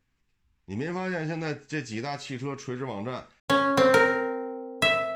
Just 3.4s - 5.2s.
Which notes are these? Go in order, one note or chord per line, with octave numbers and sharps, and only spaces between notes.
C#4
C4
A#4
E5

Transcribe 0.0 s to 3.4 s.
你没发现现在这几大汽车垂直网站